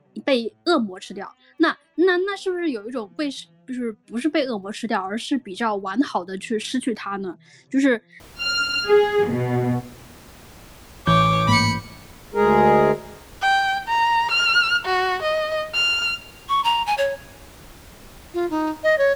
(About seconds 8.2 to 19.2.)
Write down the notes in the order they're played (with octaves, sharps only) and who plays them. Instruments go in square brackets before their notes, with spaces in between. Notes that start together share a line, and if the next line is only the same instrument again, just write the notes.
[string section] F6
G#4
B2
[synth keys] A1 E3 G6 [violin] C#5 [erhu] D6
[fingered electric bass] G#2 A3 A#3 [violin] B5 C#7
[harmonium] D2 G#3 G#4 A#4
[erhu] G5
A#5
F6
F#4
D#5
F6
[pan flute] C#6
A#5
G#5
C#5
[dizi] F4
D#4
D#5
C#5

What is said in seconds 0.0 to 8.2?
被恶魔吃掉。那那那是不是有一种被就是不是被恶魔吃掉，而是比较完好的去失去它呢？就是